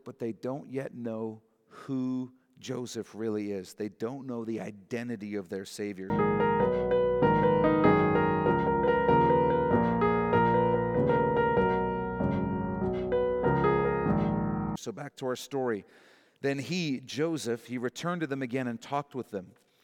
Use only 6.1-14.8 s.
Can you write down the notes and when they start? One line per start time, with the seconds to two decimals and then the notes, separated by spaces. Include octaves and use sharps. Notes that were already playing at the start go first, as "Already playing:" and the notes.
Already playing: A#1 G#2 D#3 A#4
6.19 G#4
6.40 A#4
6.60 B1 B2 B4
6.91 B4
7.22 A#1 G#2 D#3 A#4
7.43 B4
7.64 D#4
7.84 G#1 F#2 D#3 G#4
8.15 A#4
8.46 C#2 C#3 F3 A#4
8.67 A#4
8.83 B4
8.88 A#4
9.08 D#2 C#3 F3 A#4
9.30 B4
9.50 B4
9.70 A#1 A#2 F3 A#4
10.01 G#4
10.33 A#1 A#2 F3 A#4
10.54 B4
10.74 A#4
10.94 F1 D#2 C#3 F3 B4
11.09 A#4
11.15 B4
11.37 A#4
11.57 B1 B2 A#4
12.19 G#1 F#2 C#3
12.81 B1 B2
13.12 B4
13.43 C#2 C#3 F3 A#4
13.64 G#4
13.85 A#4
14.06 A#1 G#2 D#3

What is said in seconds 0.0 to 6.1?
but they don't yet know who Joseph really is. They don't know the identity of their Savior.